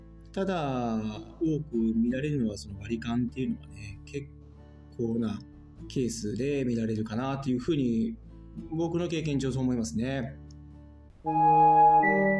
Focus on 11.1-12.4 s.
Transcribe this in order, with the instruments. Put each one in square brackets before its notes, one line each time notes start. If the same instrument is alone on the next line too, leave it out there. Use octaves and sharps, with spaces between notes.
[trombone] D#3 [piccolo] G#5
[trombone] G3 [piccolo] B6